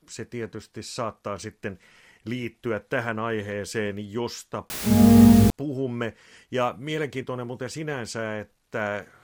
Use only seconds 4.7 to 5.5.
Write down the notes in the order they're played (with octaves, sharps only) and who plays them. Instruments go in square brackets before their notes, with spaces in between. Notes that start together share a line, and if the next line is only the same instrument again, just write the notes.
[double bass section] A1 G2 G#3 A#3